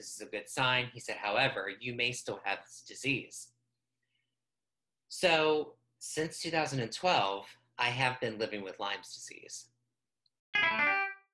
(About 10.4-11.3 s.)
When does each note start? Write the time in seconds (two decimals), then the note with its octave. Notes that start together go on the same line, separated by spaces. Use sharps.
10.55 G#4
10.63 E4
10.71 A3
10.79 D4
10.87 G4